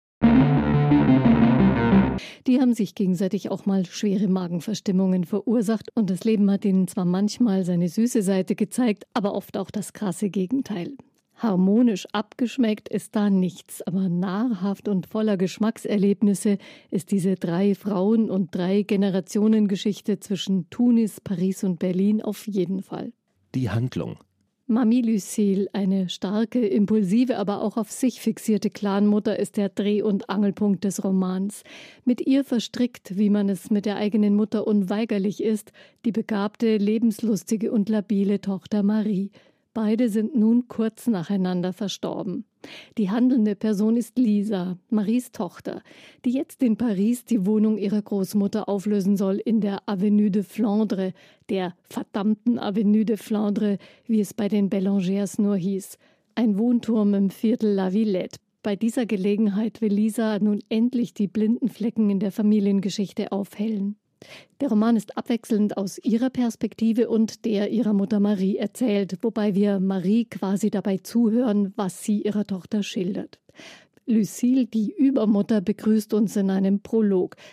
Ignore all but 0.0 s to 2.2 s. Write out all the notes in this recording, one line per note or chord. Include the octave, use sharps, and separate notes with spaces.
D2 A#3
C4
D3
D2
D3
D2 D4
C3 C4
D2 A#3
C3 A#3
C2 G3
A#2
C2 G3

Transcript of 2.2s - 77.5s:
Die haben sich gegenseitig auch mal schwere Magenverstimmungen verursacht und das Leben hat ihnen zwar manchmal seine süße Seite gezeigt, aber oft auch das krasse Gegenteil. Harmonisch abgeschmeckt ist da nichts, aber nahrhaft und voller Geschmackserlebnisse ist diese drei Frauen und drei Generationen Geschichte zwischen Tunis, Paris und Berlin auf jeden Fall die Handlung. Mami Lucille, eine starke, impulsive, aber auch auf sich fixierte Clanmutter, ist der Dreh- und Angelpunkt des Romans. Mit ihr verstrickt, wie man es mit der eigenen Mutter unweigerlich ist, die begabte, lebenslustige und labile Tochter Marie. Beide sind nun kurz nacheinander verstorben. Die handelnde Person ist Lisa, Maries Tochter, die jetzt in Paris die Wohnung ihrer Großmutter auflösen soll in der Avenue de Flandre, der verdammten Avenue de Flandre, wie es bei den Bellangers nur hieß. Ein Wohnturm im Viertel La Villette. Bei dieser Gelegenheit will Lisa nun endlich die blinden Flecken in der Familiengeschichte aufhellen. Der Roman ist abwechselnd aus ihrer Perspektive und der ihrer Mutter Marie erzählt, wobei wir Marie quasi dabei zuhören, was sie ihrer Tochter schildert. Lucille, die Übermutter, begrüßt uns in einem Prolog,